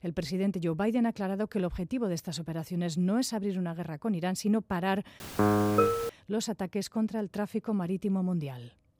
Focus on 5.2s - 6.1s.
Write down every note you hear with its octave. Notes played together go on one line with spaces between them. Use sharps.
G#2
A#4